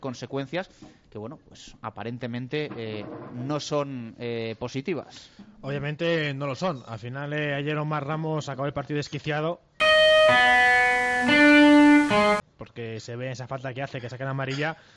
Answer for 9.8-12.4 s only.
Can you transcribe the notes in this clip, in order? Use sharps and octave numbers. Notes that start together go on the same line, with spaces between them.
D#5
B3
D4
G#3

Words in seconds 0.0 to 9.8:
consecuencias que, bueno, pues aparentemente eh, no son eh, positivas. Obviamente no lo son. Al final, eh, ayer Omar Ramos acabó el partido desquiciado